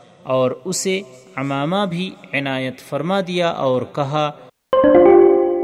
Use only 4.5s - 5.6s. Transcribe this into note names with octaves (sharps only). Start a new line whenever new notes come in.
C5
D4
F4
G4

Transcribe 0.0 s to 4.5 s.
اور اسے امامہ بھی عنایت فرما دیا اور کہا